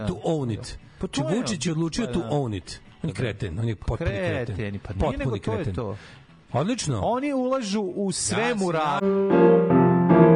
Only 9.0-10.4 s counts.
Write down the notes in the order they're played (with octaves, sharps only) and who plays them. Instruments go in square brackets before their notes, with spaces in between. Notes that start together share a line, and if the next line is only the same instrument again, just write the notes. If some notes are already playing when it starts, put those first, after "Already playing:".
Already playing: [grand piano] G3
[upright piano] F3 A#3 C#4
[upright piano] C3 [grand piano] F3
[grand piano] E3 [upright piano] F3 A#3 C#4